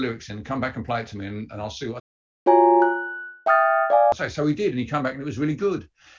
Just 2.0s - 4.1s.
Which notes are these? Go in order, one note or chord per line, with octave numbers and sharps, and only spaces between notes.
F4 F#4 C#5 G#5 A#5
F#6
E5 G5 D#6 F6 A6
D5 F5 G#5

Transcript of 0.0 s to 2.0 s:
lyrics in, come back and play it to me, and, and I'll see what I